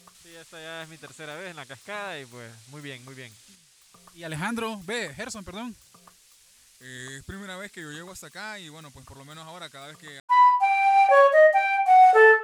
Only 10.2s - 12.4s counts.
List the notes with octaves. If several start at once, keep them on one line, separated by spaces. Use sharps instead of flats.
B5
G5
C#5
D#5
G5
F#5
A4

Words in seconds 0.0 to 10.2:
Sí, esta ya es mi tercera vez en la cascada y pues muy bien, muy bien. Y Alejandro, ve, Gerson, perdón. Eh, es primera vez que yo llego hasta acá y bueno, pues por lo menos ahora cada vez que